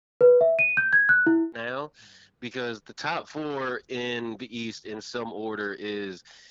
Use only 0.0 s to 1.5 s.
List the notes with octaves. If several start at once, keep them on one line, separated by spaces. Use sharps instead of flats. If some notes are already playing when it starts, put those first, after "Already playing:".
B4
E5
D#7
G6
G#6
F#6
E4